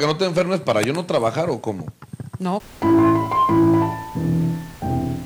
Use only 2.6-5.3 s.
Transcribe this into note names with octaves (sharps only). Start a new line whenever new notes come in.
A1 A2 E3 B5
C6
B5
C6
A1 A2 E3 B5
B5
A5
E1 E2 C3
E1 E2 C3 G5